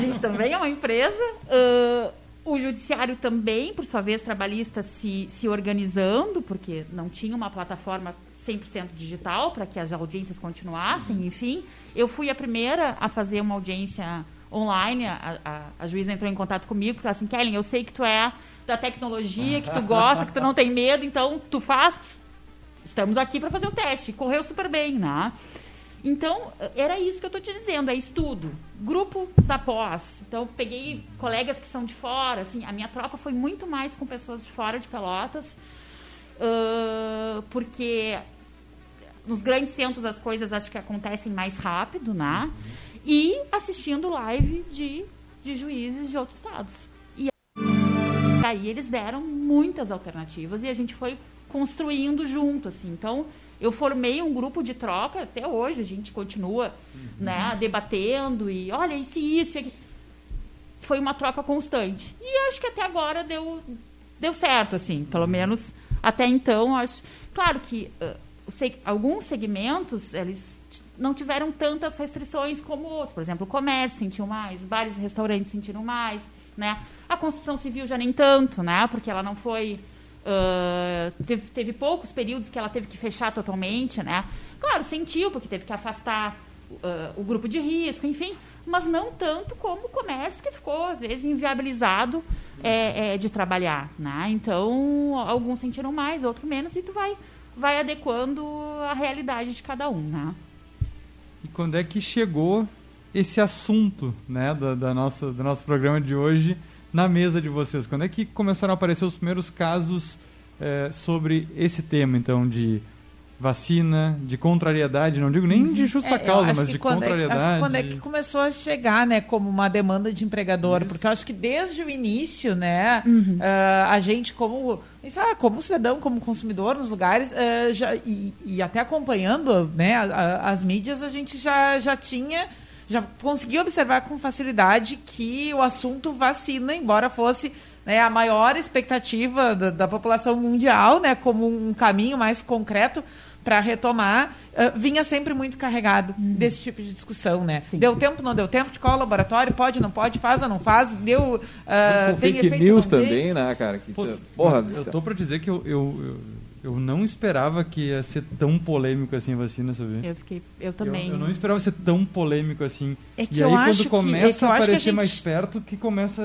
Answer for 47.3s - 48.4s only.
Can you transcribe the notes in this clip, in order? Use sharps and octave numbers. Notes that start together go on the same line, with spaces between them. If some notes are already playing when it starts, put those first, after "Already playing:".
G2 D3 A3 D4 D5 D6
E5 E6